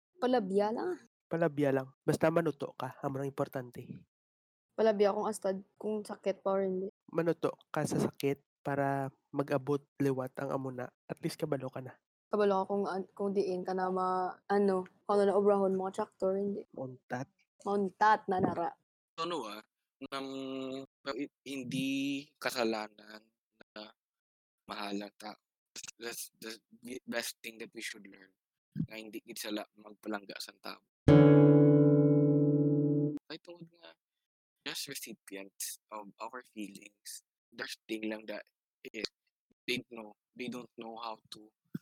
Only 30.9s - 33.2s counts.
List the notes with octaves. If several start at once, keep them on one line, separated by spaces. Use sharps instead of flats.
D3 E3 C#4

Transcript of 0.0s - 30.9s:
Palabya lang. Palabya lang. Basta manuto ka, ang importante. Palabya kung astad kung sakit pa or hindi. Manuto ka sa sakit para mag-abot liwat ang amo na. At least kabalo ka na. Kabalo ka kung, an- kung diin ka na ma, ano, kung ano na obrahon mga sakto or hindi. Montat. Mountat na nara. So ano ah, nang i- hindi kasalanan na mahalang tao. That's the be- best thing that we should learn. Nga hindi sila magpalangga sa tao.